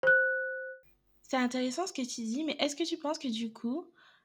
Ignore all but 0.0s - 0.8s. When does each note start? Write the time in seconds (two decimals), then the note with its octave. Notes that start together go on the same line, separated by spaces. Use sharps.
0.03 C5 F#6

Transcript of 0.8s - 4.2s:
C'est intéressant ce que tu dis, mais est-ce que tu penses que du coup,